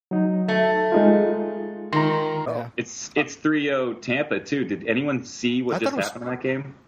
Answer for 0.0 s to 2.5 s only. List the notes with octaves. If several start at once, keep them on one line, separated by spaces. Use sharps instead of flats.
F#3 D#4
A3
G#3 D#4 F4
D#3 A#5 C6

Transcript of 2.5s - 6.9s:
Yeah. It's it's 3-0 Tampa too. Did anyone see what thought just it was- happened in that game?